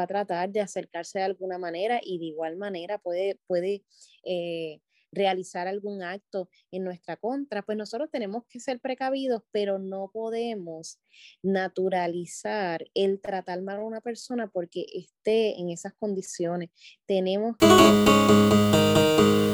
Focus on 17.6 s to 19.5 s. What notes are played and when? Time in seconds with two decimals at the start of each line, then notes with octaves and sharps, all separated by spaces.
17.62 G#2 E4
17.70 F#4
17.78 C#4 E4
17.84 G#2
18.06 G#2 C#4
18.29 G#2
18.51 G#2
18.73 D#3
18.96 D#3
19.18 G#2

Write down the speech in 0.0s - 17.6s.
a tratar de acercarse de alguna manera y de igual manera puede, puede eh, realizar algún acto en nuestra contra, pues nosotros tenemos que ser precavidos, pero no podemos naturalizar el tratar mal a una persona porque esté en esas condiciones. Tenemos